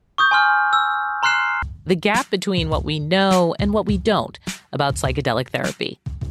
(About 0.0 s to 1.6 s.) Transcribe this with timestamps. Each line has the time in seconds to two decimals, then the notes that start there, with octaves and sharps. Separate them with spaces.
0.18 C#6 D#6 G6
0.31 G#5 C6 F6
0.73 E6
1.23 A#5 C6 F6 F#6 C7 E7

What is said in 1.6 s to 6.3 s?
The gap between what we know and what we don't about psychedelic therapy.